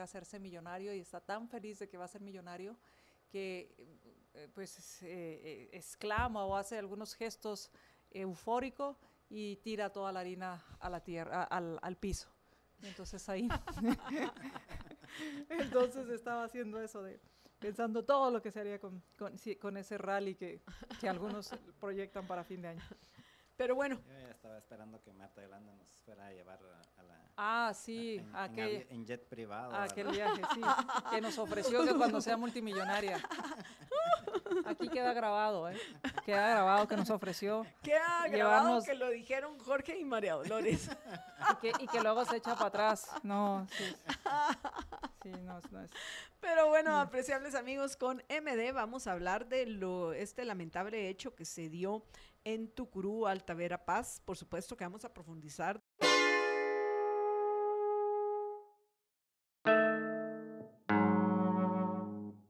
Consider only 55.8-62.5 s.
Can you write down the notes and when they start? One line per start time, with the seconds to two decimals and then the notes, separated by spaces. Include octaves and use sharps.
56.01 D4 F4 G#4 B4
59.65 D#3 A3 E5
60.89 G#2 F#3